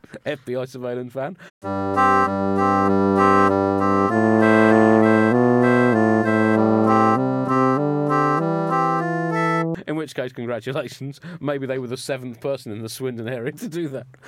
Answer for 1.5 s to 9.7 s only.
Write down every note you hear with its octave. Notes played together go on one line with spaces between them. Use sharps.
G2 G3
C4 G4
G2 G3
C4 G4
G3
C4 G4
G3
C4 G4
A2 F4
C5 E5
F4
C5 E5
B2 F4
C5 E5
A2 F4
A2 C5 E5
G3
C4 G4
C3 G3
C3 C4 G4
D3 G3
C4 G4
E3 G3
C4 G4
F4
A4 E5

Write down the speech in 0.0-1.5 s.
FBI surveillance van.